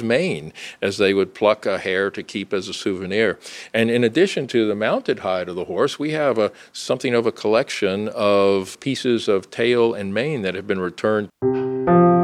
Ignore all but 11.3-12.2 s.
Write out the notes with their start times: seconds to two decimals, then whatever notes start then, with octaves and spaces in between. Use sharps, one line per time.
11.42 C3
11.87 F3